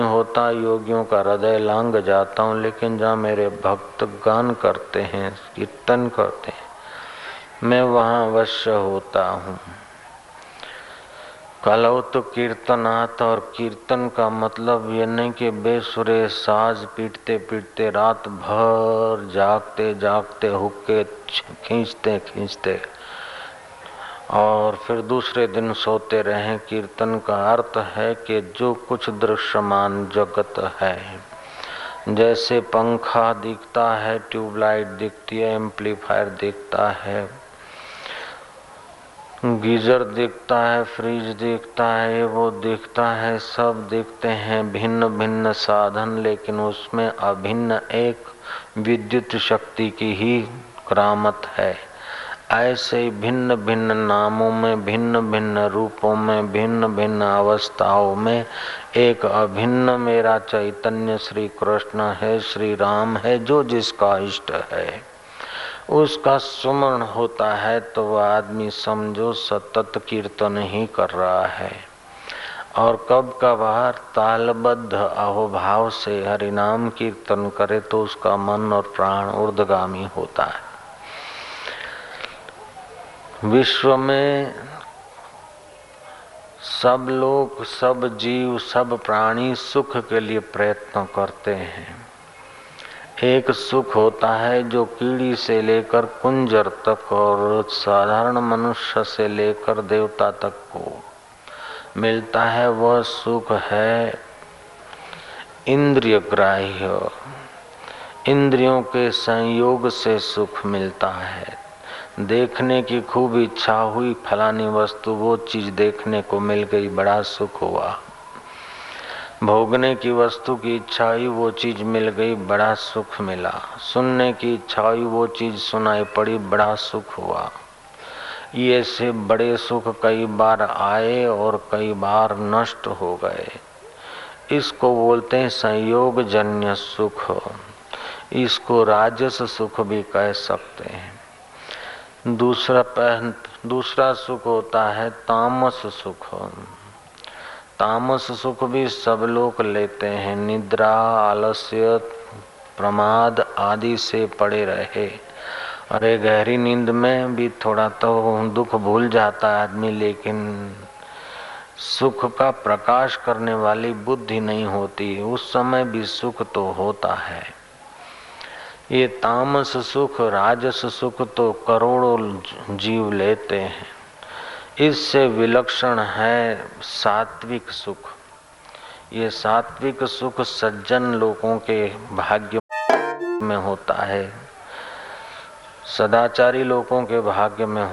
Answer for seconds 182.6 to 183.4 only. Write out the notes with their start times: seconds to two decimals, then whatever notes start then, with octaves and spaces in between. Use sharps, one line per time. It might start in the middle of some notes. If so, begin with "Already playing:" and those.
182.71 D#5 A5
182.89 D3 E4 F4 A#4 G5
183.20 F4 A5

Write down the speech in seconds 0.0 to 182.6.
होता, योगियों का हृदय लांग जाता हूँ, लेकिन जहाँ मेरे भक्त गान करते हैं, कीर्तन करते हैं, मैं वहाँ अवश्य होता हूँ। कलौ तो कीर्तनाथ और कीर्तन का मतलब ये नहीं कि बेसुरे साज पीटते पीटते रात भर जागते जागते हुक्के खींचते खींचते और फिर दूसरे दिन सोते रहें। कीर्तन का अर्थ है कि जो कुछ दृश्यमान जगत है। जैसे पंखा दिखता है, ट्यूबलाइट दिखती है, एम्पलीफायर दिखता है, गीजर दिखता है, फ्रिज दिखता है, वो दिखता है, सब दिखते हैं भिन्न भिन्न साधन, लेकिन उसमें अभिन्न एक विद्युत शक्ति की ही करामत है। ऐसे भिन्न भिन्न नामों में, भिन्न भिन्न रूपों में, भिन्न भिन्न अवस्थाओं में एक अभिन्न मेरा चैतन्य श्री कृष्ण है श्री राम है, जो जिसका इष्ट है। उसका सुमरण होता है तो वह आदमी समझो सतत कीर्तन ही कर रहा है। और कब कभार तालबद्ध अहोभाव से हरिनाम कीर्तन करे तो उसका मन और प्राण ऊर्धगामी होता है। विश्व में सब लोग, सब जीव, सब प्राणी सुख के लिए प्रयत्न करते हैं। एक सुख होता है जो कीड़ी से लेकर कुंजर तक और साधारण मनुष्य से लेकर देवता तक को मिलता है। वह सुख है इंद्रिय ग्राह्य इंद्रियों के संयोग से सुख मिलता है। देखने की खूब इच्छा हुई, फलानी वस्तु, वो चीज़ देखने को मिल गई, बड़ा सुख हुआ। भोगने की वस्तु की इच्छा हुई, वो चीज़ मिल गई, बड़ा सुख मिला। सुनने की इच्छा हुई, वो चीज़ सुनाई पड़ी, बड़ा सुख हुआ। ये से बड़े सुख कई बार आए और कई बार नष्ट हो गए। इसको बोलते हैं संयोग जन्य सुख। इसको राजस सुख भी कह सकते हैं। दूसरा पहन, दूसरा सुख होता है तामस सुख। तामस सुख भी सब लोग लेते हैं, निद्रा, आलस्य, प्रमाद आदि से पड़े रहे। अरे, गहरी नींद में भी थोड़ा तो दुख भूल जाता है आदमी, लेकिन सुख का प्रकाश करने वाली बुद्धि नहीं होती। उस समय भी सुख तो होता है। ये तामस सुख, राजस सुख तो करोड़ों जीव लेते हैं। इससे विलक्षण है सात्विक सुख। ये सात्विक सुख सज्जन लोगों के भाग्य